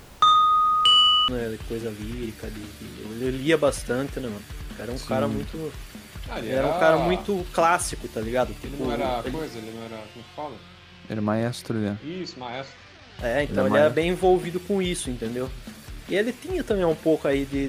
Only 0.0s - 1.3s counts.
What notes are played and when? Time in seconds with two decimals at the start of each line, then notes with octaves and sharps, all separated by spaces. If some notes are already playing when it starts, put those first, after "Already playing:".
0.22 D#6
0.85 F#7